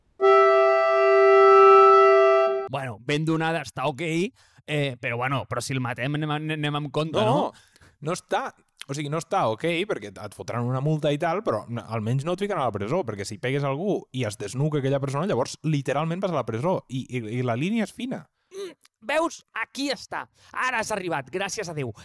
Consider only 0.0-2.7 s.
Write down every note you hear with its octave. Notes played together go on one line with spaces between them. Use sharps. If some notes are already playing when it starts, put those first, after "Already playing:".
G4 E5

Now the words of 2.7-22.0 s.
Bueno, ben donada, està ok, eh, però bueno, però si el matem anem, anem amb compte, no? No, no està... O sigui, no està ok, perquè et fotran una multa i tal, però almenys no et fiquen a la presó, perquè si pegues algú i es desnuca aquella persona, llavors literalment vas a la presó. I, i, i la línia és fina. Mm, veus? Aquí està. Ara has arribat, gràcies a Déu.